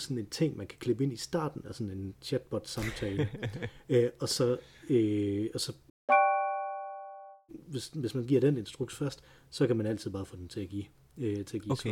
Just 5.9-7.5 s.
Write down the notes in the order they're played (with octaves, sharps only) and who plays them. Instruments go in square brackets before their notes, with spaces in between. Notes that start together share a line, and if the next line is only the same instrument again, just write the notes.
[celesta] D5 G5 C#6 F#6 D7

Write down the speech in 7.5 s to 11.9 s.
hvis, hvis man giver den instruks først, så kan man altid bare få den til at give, øh, til at give Okay.